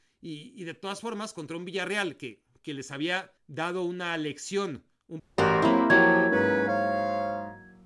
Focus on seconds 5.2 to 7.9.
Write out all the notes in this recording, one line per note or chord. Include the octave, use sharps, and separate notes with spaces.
A1 G3 F#4 G4 A#4 C5 F#6
F#3 A#3 C4 E4 B5
D#2 F3 F#3 E4 G4 C#5 G#6
G#2 C#4 B4
C5 C#5 F5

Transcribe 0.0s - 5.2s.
Y, de todas formas contra un Villarreal que, que les había dado una lección un